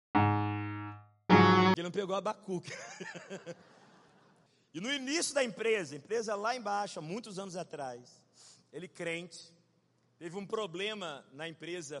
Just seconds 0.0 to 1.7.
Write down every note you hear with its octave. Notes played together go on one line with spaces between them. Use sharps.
G#2
G#2 F3 F#3 G#4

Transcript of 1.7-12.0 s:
que ele não pegou Abacuque. E no início da empresa, empresa lá embaixo, há muitos anos atrás, ele crente, teve um problema na empresa